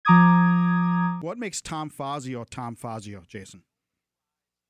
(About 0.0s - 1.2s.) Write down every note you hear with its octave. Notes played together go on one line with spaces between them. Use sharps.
F3 A#5 D6 D#6 G#6